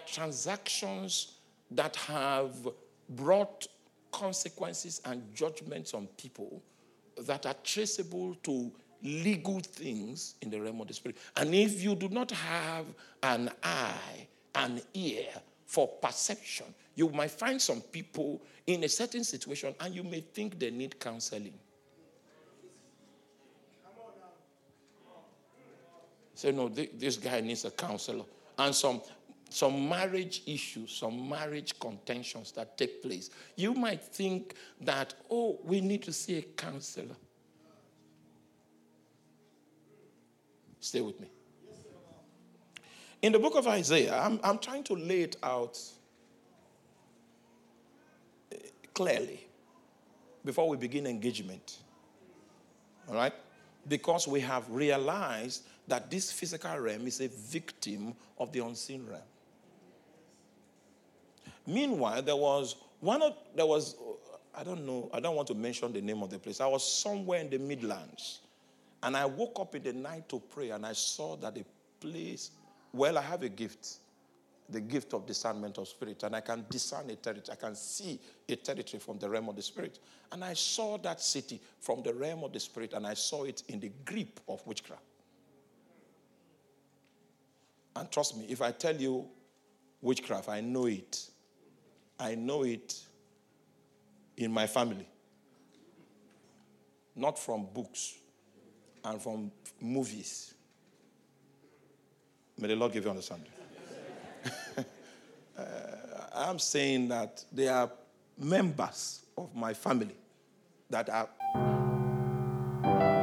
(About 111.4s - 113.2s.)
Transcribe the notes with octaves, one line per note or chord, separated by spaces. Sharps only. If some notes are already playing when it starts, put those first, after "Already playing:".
Already playing: G5
C#2 B2 G#3
G#1 G2 E3 G3 B3 G5
E5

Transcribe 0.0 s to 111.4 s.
transactions that have brought consequences and judgments on people that are traceable to legal things in the realm of the spirit. And if you do not have an eye, an ear for perception, you might find some people in a certain situation and you may think they need counseling. Say, no, this guy needs a counselor. And some some marriage issues, some marriage contentions that take place, you might think that, oh, we need to see a counselor. Stay with me. In the book of Isaiah, I'm, I'm trying to lay it out eh, clearly before we begin engagement. All right? Because we have realized that this physical realm is a victim of the unseen realm. Meanwhile, there was one of, there was, I don't know, I don't want to mention the name of the place. I was somewhere in the Midlands. And I woke up in the night to pray and I saw that the place, well, I have a gift, the gift of discernment of spirit, and I can discern a territory. I can see a territory from the realm of the spirit. And I saw that city from the realm of the spirit and I saw it in the grip of witchcraft. And trust me, if I tell you witchcraft, I know it. I know it in my family. Not from books and from movies. May the Lord give you understanding. uh, I'm saying that there are members of my family that are